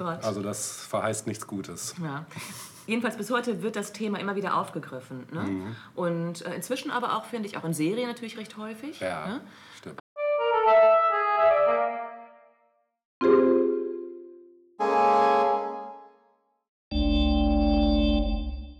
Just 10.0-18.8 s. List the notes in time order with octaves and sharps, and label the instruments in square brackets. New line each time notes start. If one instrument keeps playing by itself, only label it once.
[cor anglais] D5
A#4
A4
E5
G#4
E5
D5
A#3
[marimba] C4 F4 G4 G#4 C5
[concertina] G#3 A#3 C#4 G#4 A4 G#5
[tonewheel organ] F#1 C2 A3 D4 D5 G5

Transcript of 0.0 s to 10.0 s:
Also das verheißt nichts Gutes. Ja. Jedenfalls bis heute wird das Thema immer wieder aufgegriffen. Ne? Mhm. Und äh, inzwischen aber auch, finde ich, auch in Serien natürlich recht häufig. Ja, Ne? stimmt.